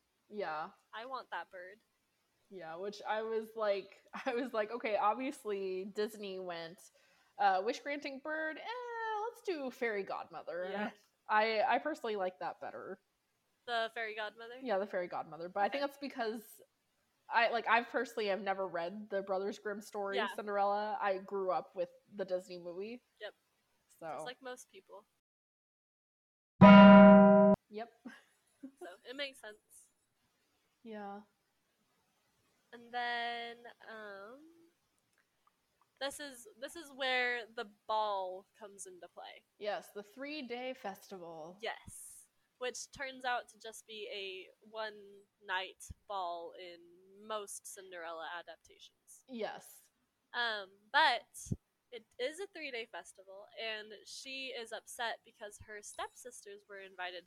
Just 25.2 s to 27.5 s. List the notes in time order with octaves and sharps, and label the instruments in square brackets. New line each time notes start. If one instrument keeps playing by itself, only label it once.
[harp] G3 B4 D#5 G5 F6 C#7